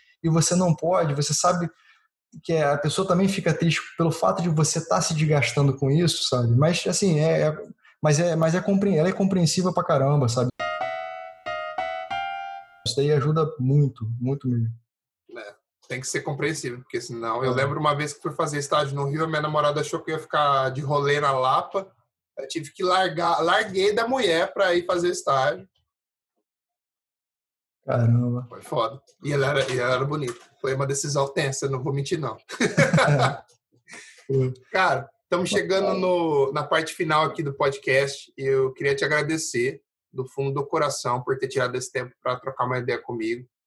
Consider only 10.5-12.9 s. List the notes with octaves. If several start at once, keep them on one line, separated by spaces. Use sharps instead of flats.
D#5 F5
E5 F#5
D#5 F5
E5 F#5
F5 G5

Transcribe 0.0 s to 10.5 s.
E você não pode, você sabe que a pessoa também fica triste pelo fato de você estar tá se desgastando com isso, sabe? Mas assim, é, é mas é, mas é ela é compreensiva pra caramba, sabe?